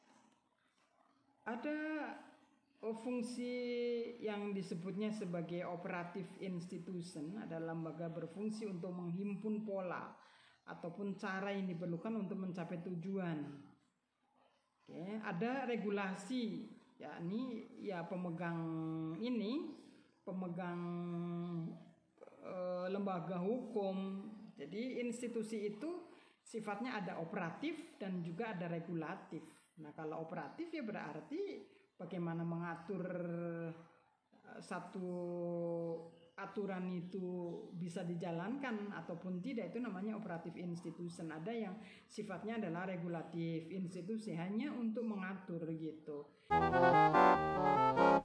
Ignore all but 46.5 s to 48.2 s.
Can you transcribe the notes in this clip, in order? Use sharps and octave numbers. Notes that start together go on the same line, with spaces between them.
E2 G#4
G4
C3 F3 F#4
F#4
D#3 G#4
F#3 B3 D4 F4 G4
D#2
D3 F#3
G#4
C3 A4
F3 G#3 C#4 A#4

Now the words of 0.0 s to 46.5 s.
ada oh, fungsi yang disebutnya sebagai operatif institution adalah lembaga berfungsi untuk menghimpun pola ataupun cara yang diperlukan untuk mencapai tujuan. Oke, ada regulasi yakni ya pemegang ini pemegang e, lembaga hukum. Jadi institusi itu sifatnya ada operatif dan juga ada regulatif. Nah, kalau operatif ya berarti bagaimana mengatur eh, satu aturan itu bisa dijalankan ataupun tidak itu namanya operatif institution. Ada yang sifatnya adalah regulatif institusi hanya untuk mengatur gitu.